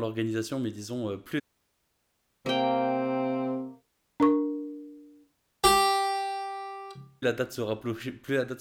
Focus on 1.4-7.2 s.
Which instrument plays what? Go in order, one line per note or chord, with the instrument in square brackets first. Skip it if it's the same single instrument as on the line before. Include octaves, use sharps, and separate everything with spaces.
[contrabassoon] C3 [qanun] A#3 G5 [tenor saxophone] C4
[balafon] D4 A#4 C#6
[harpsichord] G4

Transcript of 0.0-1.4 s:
l'organisation, mais disons, plus